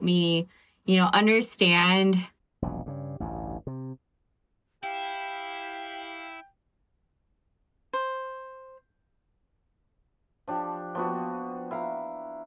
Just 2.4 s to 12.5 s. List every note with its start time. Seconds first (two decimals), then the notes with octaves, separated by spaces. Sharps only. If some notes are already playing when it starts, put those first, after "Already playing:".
2.62 E1 A#1 A#2 F#3
2.86 G2 C#3
3.20 A1 D2 G2
3.67 C3
4.83 E4 G4 F5 G5
7.93 C5
10.48 F3 D4 G4
10.95 F3 B3 F#4
11.71 E4 F5 A#5